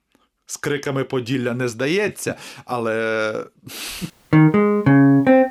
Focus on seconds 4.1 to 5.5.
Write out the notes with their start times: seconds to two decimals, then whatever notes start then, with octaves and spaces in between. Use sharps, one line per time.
4.33 D#3
4.54 G#3
4.86 C#3
5.27 C4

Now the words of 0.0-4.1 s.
З криками Поділля не здається, але